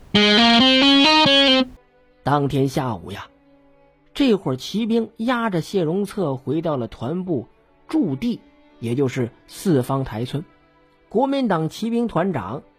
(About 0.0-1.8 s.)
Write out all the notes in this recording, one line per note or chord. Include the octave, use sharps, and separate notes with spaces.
G#3
A#3
C4
C#4
D#4
C#4
C4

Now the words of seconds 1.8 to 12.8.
当天下午呀，这会儿骑兵押着谢荣策回到了团部驻地。也就是四方台村，国民党骑兵团长